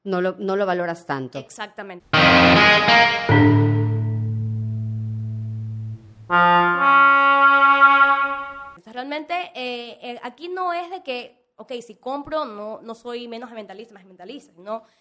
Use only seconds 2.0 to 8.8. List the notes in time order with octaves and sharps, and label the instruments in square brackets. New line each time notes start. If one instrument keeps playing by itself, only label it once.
[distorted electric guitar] F2 D#3
G#3 G#4
A#3
[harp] A2 [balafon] D3 D4
[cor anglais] F3
C#4